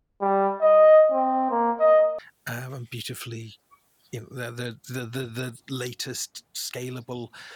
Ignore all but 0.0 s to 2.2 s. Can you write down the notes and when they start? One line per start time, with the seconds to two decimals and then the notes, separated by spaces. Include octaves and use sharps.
0.21 G3
0.61 D#5
1.12 C4
1.50 A#3
1.80 D#5